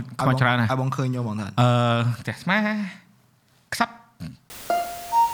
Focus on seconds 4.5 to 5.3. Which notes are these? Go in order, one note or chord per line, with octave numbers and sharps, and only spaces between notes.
F5
A#5